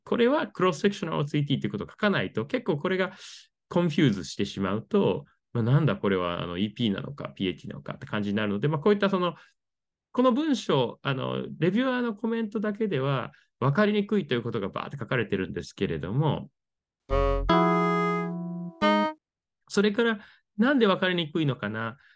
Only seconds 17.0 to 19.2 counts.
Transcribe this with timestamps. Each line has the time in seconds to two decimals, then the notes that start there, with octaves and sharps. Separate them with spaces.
17.11 F1 C#3
17.49 F3 E4 F#4 G#4
18.82 G#3 D#4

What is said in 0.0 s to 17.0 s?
これはクロスセクショナル OCT ということを書かないと、結構これが confuse してしまうと、まあ、なんだこれはあの EP なのか PAT なのかって感じになるので、まあ、こういったその、この文章、あの、 reviewer のコメントだけでは分かりにくいということがバーって書かれてるんですけれども、